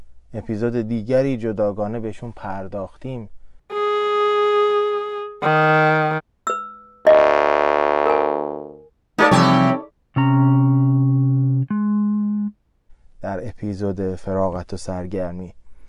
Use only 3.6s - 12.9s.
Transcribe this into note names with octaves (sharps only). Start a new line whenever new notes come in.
G#4
D#3
B4 E6
D2 D#5
A#4 G#5
A#3 D#4 A4 D5
C3 E3 F3 G3 C4 G4 C#5
C3 C#4 A#5
G#3